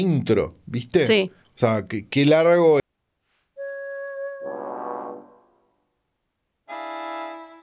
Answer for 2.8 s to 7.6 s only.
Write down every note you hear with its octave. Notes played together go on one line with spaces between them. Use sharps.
C#5
C#2 G2 B2
D4 E4 G#4 F5